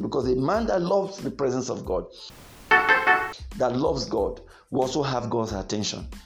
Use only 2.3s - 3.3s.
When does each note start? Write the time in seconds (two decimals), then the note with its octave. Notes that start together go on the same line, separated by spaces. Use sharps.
2.71 F#4 A4
2.89 A4 C5
3.07 F#4 A4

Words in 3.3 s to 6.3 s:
that loves God, will also have God's attention.